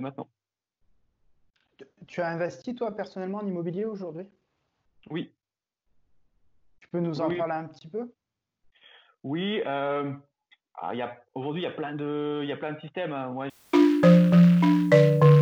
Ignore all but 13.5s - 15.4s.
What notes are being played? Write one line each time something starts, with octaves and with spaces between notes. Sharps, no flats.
D4 F4
F3 C5
F3
D4
D3 D5
D3